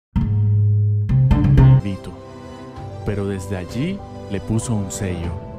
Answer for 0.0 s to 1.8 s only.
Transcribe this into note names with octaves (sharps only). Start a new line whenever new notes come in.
A2
G#2
C3
D3
C#3
C3